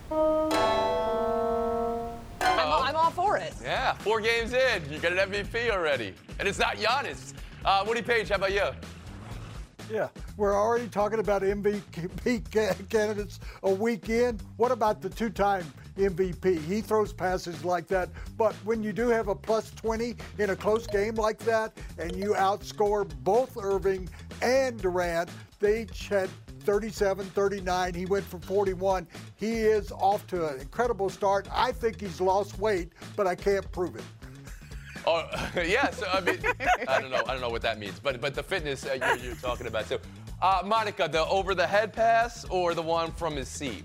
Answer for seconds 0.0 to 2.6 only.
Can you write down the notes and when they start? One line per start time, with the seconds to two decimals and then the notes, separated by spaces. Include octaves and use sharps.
0.11 D#4
0.51 G2 B2 A3
1.07 A#3
2.41 D#3 F#4 F#5 C6